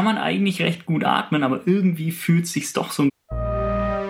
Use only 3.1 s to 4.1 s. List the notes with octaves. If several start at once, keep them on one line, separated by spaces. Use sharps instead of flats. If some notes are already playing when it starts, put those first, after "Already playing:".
A#1 G3 D#5